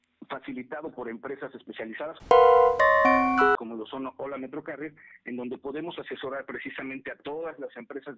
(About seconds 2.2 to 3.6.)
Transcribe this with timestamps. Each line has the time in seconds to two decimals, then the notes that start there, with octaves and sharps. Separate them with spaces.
2.31 A#4 B4 F5 F#5 B5 C6
2.79 C#5 D#5 C6 C#6 A6 A#6
3.05 C4 F#5 C#6 D7
3.38 G#4 F#5 B5 E6 F#6